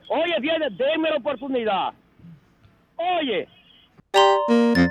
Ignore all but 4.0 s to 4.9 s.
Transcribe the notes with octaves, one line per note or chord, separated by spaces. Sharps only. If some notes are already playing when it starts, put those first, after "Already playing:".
G4 D5 A#5 C6
A#3
F2 A6